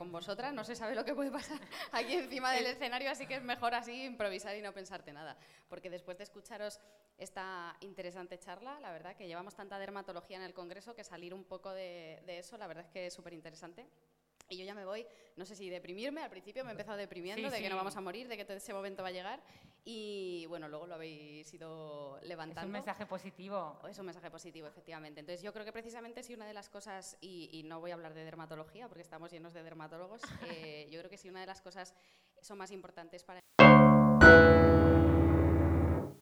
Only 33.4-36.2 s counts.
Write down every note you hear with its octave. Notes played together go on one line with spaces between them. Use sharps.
D2 C5 C#5
E2 G2 C#3 E3 E4 F#6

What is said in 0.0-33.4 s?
con vosotras no se sabe lo que puede pasar aquí encima del escenario, así que es mejor así improvisar y no pensarte nada. Porque después de escucharos esta interesante charla, la verdad que llevamos tanta dermatología en el Congreso que salir un poco de, de eso, la verdad es que es súper interesante. Y yo ya me voy, no sé si deprimirme, al principio me he empezado deprimiendo Sí, de que no vamos a morir, de que ese momento va a llegar y bueno, luego lo habéis ido levantando. Es un mensaje positivo. Es un mensaje positivo, efectivamente. Entonces, yo creo que precisamente si una de las cosas, y, y no voy a hablar de dermatología porque estamos llenos de dermatólogos, eh, yo creo que si una de las cosas son más importantes para